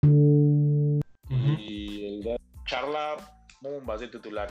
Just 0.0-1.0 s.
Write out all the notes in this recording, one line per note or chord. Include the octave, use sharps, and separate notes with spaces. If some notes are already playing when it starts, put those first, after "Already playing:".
D3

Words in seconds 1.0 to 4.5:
Y el de charla, boom, vas de titular.